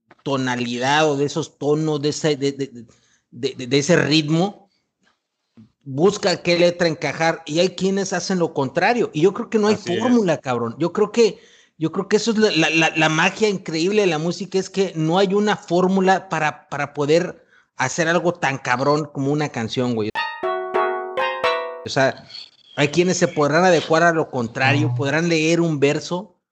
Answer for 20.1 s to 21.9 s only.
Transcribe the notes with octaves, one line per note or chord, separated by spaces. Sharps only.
A5 A#5 D#6
F#4 E5
F#4 G#4 A#4 E5
C5 G#5 A#5
B4 E5 A#5 C#6 D6 E6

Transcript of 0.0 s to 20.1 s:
tonalidad o de esos tonos, de ese, de, ese ritmo, busca qué letra encajar. Y hay quienes hacen lo contrario. Y yo creo que no hay fórmula, cabrón. Yo creo que, yo creo que eso es la, magia increíble de la música, es que no hay una fórmula para, para poder hacer algo tan cabrón como una canción, güey.